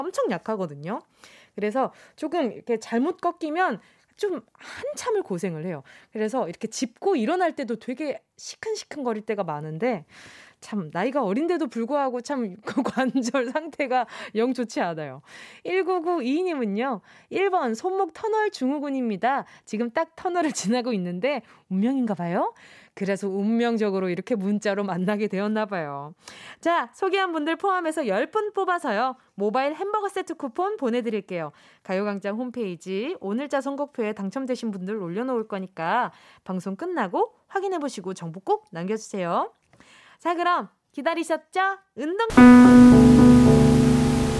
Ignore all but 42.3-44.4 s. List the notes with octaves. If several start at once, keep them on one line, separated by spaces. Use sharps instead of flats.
B3
B3
D2
B3
D2